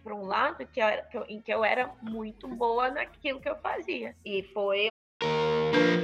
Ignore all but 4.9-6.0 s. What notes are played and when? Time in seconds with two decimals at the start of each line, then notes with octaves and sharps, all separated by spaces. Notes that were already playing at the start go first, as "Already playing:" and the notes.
5.22 D#2 A#4
5.73 F3 A#3 D4 B4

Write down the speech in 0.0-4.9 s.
para um lado que eu, que eu, em que eu era muito boa naquilo que eu fazia. E foi